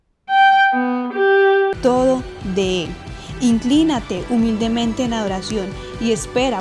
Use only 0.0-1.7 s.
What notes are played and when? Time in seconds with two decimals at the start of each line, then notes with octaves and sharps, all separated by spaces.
0.30 G5
0.73 B3
1.13 G4